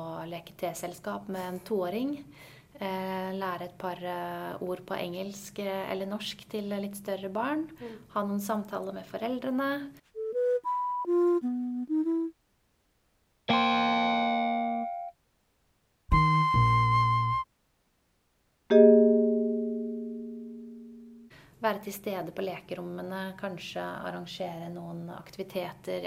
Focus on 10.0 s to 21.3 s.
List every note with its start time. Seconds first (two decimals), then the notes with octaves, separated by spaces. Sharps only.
10.16 A4
10.34 B4
10.65 B5
11.06 F4
11.43 B3
11.89 D#4
12.05 E4
13.50 A#3 C5 F5 G5
16.12 D#3 C6
16.54 A#1
18.70 A#3 G4 G#4 D#5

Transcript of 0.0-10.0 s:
leke T-selskap med en toåring, eh, lære et par eh, ord på engelsk eh, eller norsk til litt større barn, ha noen samtaler med foreldrene,